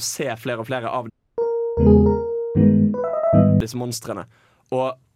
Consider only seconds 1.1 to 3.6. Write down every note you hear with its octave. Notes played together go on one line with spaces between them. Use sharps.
A#4
E2 C#3 G#3 B3 A#4
G#4
G#4
A#4
G2 D#3 G#3 B3
B4
E5
D#5
E5
G#2 D#3 G3 B3 D#5